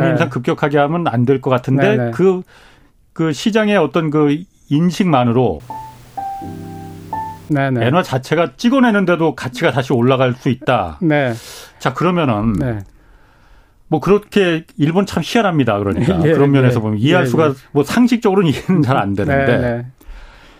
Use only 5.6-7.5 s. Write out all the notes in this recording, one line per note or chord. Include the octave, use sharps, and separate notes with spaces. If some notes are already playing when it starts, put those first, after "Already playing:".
Already playing: B2 B3
A5
G5
G2 E3 G3 B3
A5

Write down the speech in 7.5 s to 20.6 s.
네네. 엔화 자체가 찍어내는데도 가치가 다시 올라갈 수 있다. 네. 자, 그러면은 네. 뭐 그렇게 일본 참 희한합니다. 그러니까 예, 그런 면에서 예, 보면 이해할 예, 수가 예. 뭐 상식적으로는 이해는 잘안 되는데 네, 네.